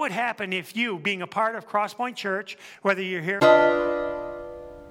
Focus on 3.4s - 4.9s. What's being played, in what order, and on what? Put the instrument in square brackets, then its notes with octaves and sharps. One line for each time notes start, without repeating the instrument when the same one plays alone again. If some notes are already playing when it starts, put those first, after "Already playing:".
[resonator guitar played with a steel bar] D4 F4 B4 D#5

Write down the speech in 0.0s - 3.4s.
would happen if you, being a part of Crosspoint Church, whether you're here